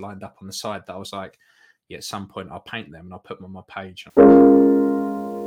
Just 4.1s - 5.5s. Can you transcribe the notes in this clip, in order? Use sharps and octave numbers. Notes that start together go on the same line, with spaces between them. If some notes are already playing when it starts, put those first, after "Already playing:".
G#3 C#4 F4 A#4 C#5